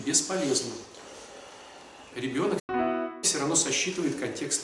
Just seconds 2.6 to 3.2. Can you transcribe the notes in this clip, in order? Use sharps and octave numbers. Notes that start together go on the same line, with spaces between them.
B3 E4 F#4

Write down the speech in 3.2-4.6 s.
все равно сосчитывает контекст